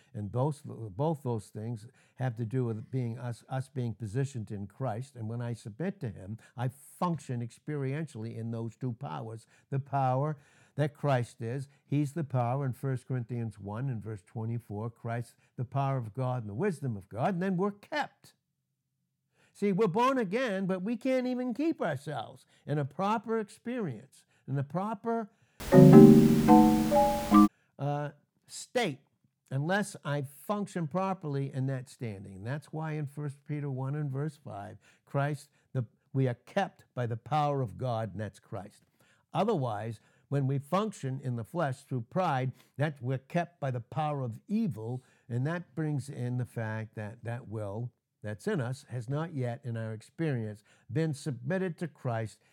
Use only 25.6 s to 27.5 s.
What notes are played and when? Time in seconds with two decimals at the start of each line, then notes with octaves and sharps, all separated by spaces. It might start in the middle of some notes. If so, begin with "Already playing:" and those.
25.72 D3 F3 G3 C4 F#4 C#5
25.93 A3 A#3 D#4 G4
26.48 A3 D#4 B4 F#5 A5
26.91 D5 G#5
27.31 G#3 D#4 D6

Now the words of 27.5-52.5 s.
uh, state, unless I function properly in that standing. And that's why in 1 Peter 1 and verse 5, Christ, the, we are kept by the power of God, and that's Christ. Otherwise, when we function in the flesh through pride, that we're kept by the power of evil, and that brings in the fact that that will that's in us has not yet, in our experience, been submitted to Christ.